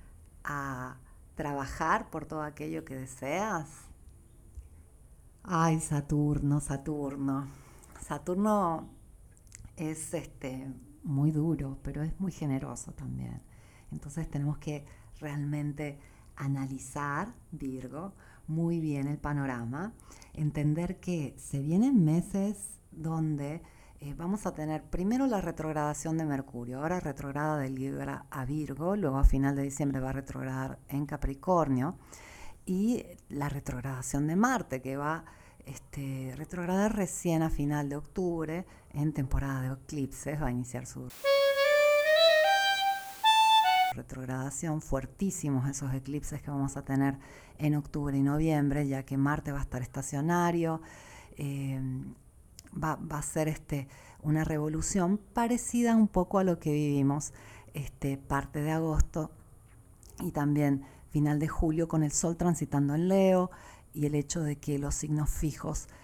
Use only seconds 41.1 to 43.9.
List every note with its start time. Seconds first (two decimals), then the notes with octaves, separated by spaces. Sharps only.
41.24 C#5
41.55 C#5
41.64 D5
42.04 D#5
42.16 E5
42.29 D#5
42.44 G5
43.24 A5
43.64 F#5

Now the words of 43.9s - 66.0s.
retrogradación, fuertísimos esos eclipses que vamos a tener en octubre y noviembre, ya que Marte va a estar estacionario, eh, va, a ser este, una revolución parecida un poco a lo que vivimos este, parte de agosto y también final de julio con el Sol transitando en Leo y el hecho de que los signos fijos